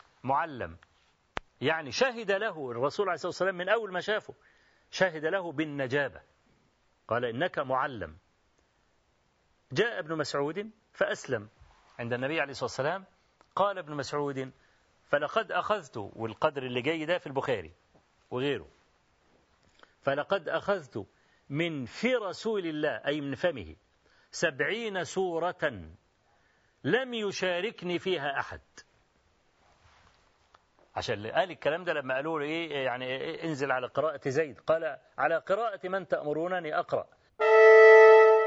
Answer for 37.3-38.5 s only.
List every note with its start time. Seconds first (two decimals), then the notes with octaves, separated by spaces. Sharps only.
37.41 A4 D#5 E5